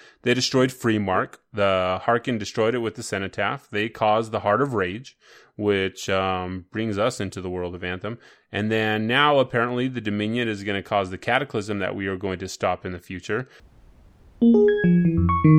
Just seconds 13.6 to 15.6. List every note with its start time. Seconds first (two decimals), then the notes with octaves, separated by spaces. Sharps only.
14.42 A#3
14.54 G#4
14.68 G#6
14.84 F3
15.05 E3
15.17 F2
15.29 C#6
15.44 D#3